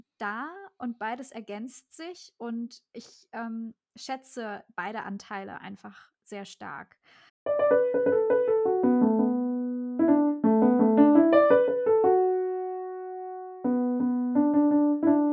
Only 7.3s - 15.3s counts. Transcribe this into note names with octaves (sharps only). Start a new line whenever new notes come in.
D5
D5
B4
B4
B4
A4
B4
A4
F#4
B3
A3
B3
E4
D4
A3
B3
A3
D4
E4
D5
B4
B4
A4
F#4
B3
B3
D4
D4
D4
E4
D4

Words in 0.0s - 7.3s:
da und beides ergänzt sich und ich, ähm, schätze beide Anteile einfach sehr stark.